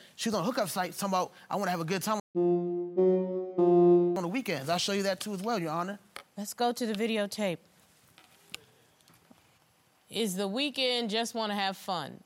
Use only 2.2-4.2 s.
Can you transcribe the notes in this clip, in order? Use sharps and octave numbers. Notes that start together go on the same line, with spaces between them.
F3
F#3
F3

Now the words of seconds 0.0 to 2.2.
She was on a hookup site talking about I want to have a good time